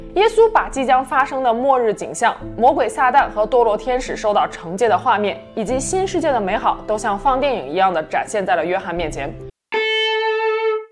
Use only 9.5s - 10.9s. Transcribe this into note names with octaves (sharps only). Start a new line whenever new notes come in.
A4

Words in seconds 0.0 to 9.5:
耶稣把即将发生的末日景象、魔鬼撒旦和堕落天使受到惩戒的画面，以及新世界的美好，都像放电影一样的展现在了约翰面前。